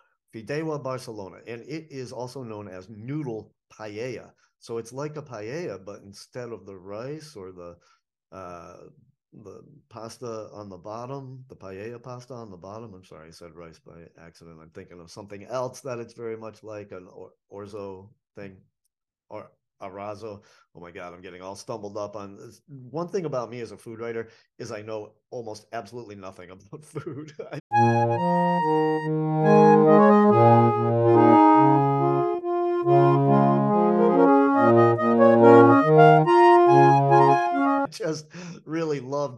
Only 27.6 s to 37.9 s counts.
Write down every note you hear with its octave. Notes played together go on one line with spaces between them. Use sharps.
A#2 G#5
G#5
F3 A#5
D#3
D#3
G#3 G#5
G#3 D#5
C#5
D#5
A#2 G#4
A#2
F4
D#4 G#4
C#3
F4
F4
C#3 F4
G#3 F4
F3 G#4
A#4
G#4
C#4 A#4
G#4
A#2 D#5
D#5
A#2 D#5
C#5
C#4 A#4
D#5
D#3
F5
F4 A#5
C#3 G#5
F4 G#5
A#5
G#5
C#4 F5
D#5